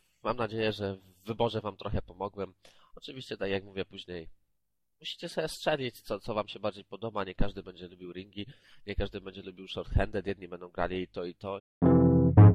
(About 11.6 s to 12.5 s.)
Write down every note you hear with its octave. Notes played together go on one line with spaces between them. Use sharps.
F2 C3 E3
A#1 F2 G#2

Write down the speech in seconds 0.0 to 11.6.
mam nadzieję, że w wyborze wam trochę pomogłem. Oczywiście, tak jak mówię później, musicie sobie strzelić, co, co wam się bardziej podoba. Nie każdy będzie lubił ringi, nie każdy będzie lubił short-handed, jedni będą grali to i to.